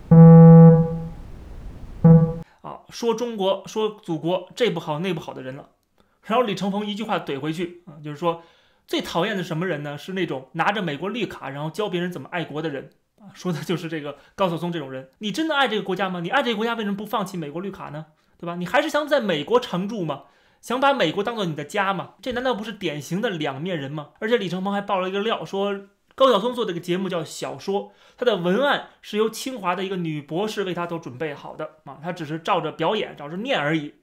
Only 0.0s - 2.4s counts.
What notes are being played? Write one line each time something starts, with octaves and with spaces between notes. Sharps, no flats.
E3
E3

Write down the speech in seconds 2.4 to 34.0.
啊说中国说祖国这不好那不好的人了。然后李承鹏一句话怼回去啊，就是说最讨厌的什么人呢？是那种拿着美国绿卡然后教别人怎么爱国的人啊。说的就是这个高晓松这种人。你真的爱这个国家吗？你爱这个国家为什么不放弃美国绿卡呢？对吧？你还是想在美国常住吗？想把美国当做你的家吗？这难道不是典型的两面人吗？而且李承鹏还爆了一个料说。高晓松做这个节目叫小说，他的文案是由清华的一个女博士为他都准备好的啊，他只是照着表演，照着念而已。